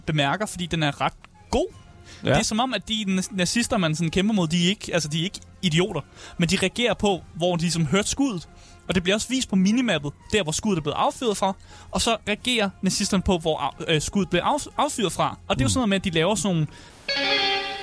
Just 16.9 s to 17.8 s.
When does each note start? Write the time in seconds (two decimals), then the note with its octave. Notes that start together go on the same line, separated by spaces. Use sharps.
17.09 C#5
17.16 C#4
17.23 G4
17.31 G#4
17.38 G4